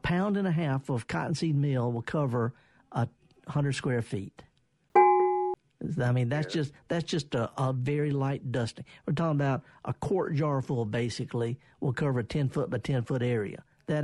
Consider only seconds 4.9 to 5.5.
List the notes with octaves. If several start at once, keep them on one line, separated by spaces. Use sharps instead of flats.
F#4 G#5
F#4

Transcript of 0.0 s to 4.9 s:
pound and a half of cottonseed meal will cover a hundred square feet.